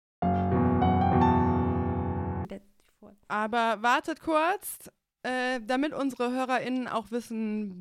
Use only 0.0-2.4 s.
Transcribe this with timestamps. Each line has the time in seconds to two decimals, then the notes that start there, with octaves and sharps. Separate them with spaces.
0.22 F#1 F5
0.52 E2 B2
0.82 F#1 F#5
1.01 G5
1.11 E2 B2
1.21 A5